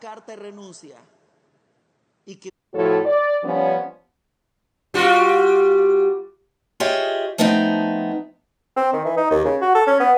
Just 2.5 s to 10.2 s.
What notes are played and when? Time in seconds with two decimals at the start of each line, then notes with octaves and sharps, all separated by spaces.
2.74 A2 F3 E4 F#4 A4 C#5
3.06 D5
3.44 F3 G3 B3 C#4
4.94 G3 F4 F#4
6.80 F4 G4 G#4 C#5 D#5 E5
7.38 F3 A3 B3 C4 D#4
8.76 C4
8.93 D#3
9.05 E3
9.17 D#4
9.30 D#2
9.44 C#3
9.61 F#4
9.75 A4
9.87 C#4
10.00 B3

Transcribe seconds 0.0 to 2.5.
carta de renuncia y que